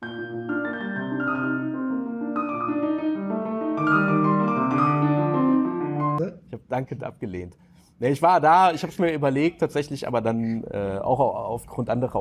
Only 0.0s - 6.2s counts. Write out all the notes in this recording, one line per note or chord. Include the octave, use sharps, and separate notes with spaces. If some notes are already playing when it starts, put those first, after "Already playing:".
A#2 G6
A#2
A#2
D4 F6
A#3 A6
G6
G3 A6
C3 G6
D4
F6
C3 D#6
F6
D#4
D#4
C4
A#3
A#3
D4
D4 D#6
A#2 D6
D#6
D4
D#4
D#4
G3
A3
A3
D#4
D#3 D6
F6
G3 D#6
D#3 D6
G3 C6
A#3
D6
C3
D3 D6
D#6
D3 D6
D4
F3
C4
D#4
F3
D3
D3 C6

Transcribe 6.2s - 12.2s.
du? Ich habe dankend abgelehnt. Nee, ich war da, ich habe es mir überlegt tatsächlich, aber dann äh, auch aufgrund anderer